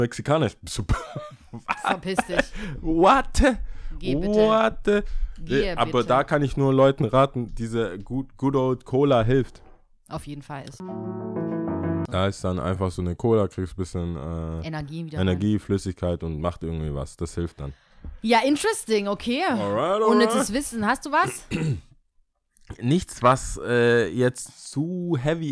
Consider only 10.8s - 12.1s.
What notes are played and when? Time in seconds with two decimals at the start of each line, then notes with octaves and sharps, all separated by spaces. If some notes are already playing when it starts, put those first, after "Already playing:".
Already playing: F#3
10.88 A2
11.04 F#3
11.20 A3
11.36 E3
11.52 E3
11.68 F#2
11.83 E3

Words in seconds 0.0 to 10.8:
Mexikaner. So, verpiss dich. what? Geh bitte. What? Gehe Nee, aber bitte. da kann ich nur Leuten raten, diese good, good old Cola hilft. Auf jeden Fall ist